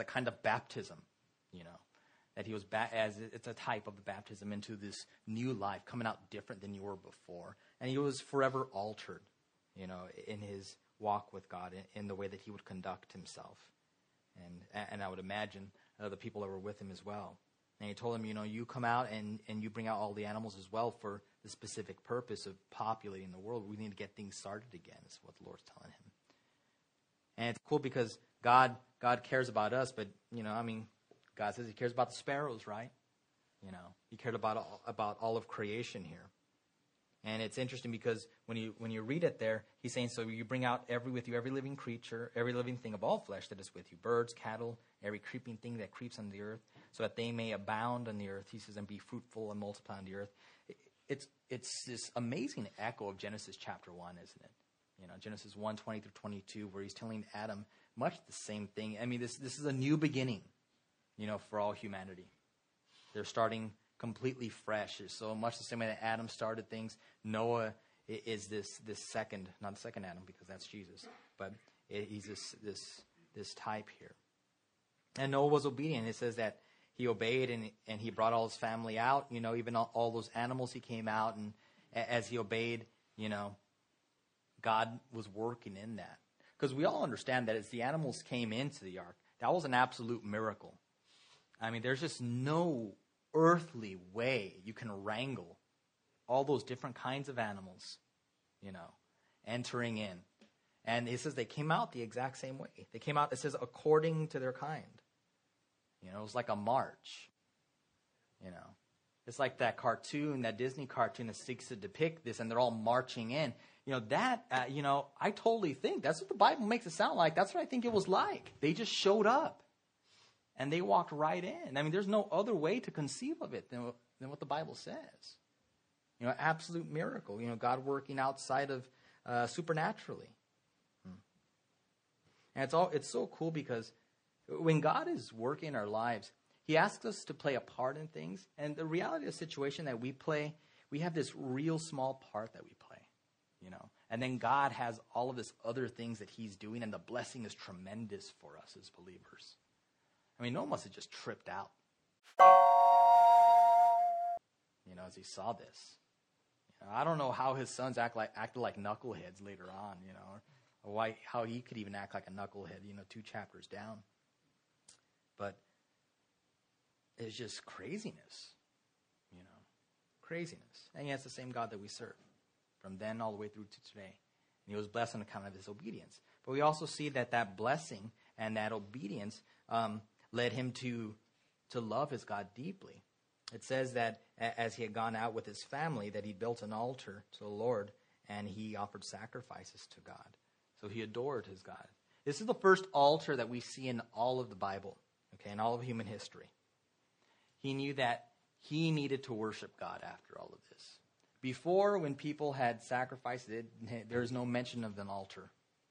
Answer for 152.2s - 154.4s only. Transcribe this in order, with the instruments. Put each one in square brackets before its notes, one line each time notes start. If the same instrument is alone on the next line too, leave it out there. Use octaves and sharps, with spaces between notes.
[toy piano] C#5 F#5 C#6 [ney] F5 [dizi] A#5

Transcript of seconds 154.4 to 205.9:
you know, as he saw this. You know, I don't know how his sons act like, acted like knuckleheads later on, you know, or why, how he could even act like a knucklehead, you know, two chapters down. But it's just craziness, you know, craziness. And yet it's the same God that we serve from then all the way through to today. And he was blessed on account of his obedience. But we also see that that blessing and that obedience um, led him to, to love his God deeply. It says that as he had gone out with his family, that he built an altar to the Lord and he offered sacrifices to God. So he adored his God. This is the first altar that we see in all of the Bible, okay, in all of human history. He knew that he needed to worship God after all of this. Before, when people had sacrificed, it, there is no mention of an altar.